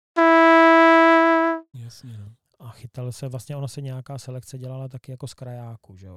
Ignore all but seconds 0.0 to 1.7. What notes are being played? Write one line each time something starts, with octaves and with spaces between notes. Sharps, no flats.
E4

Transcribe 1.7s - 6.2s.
Jasně, no. A chytalo se, vlastně ono se nějaká selekce dělala taky jako z krajáku, že jo.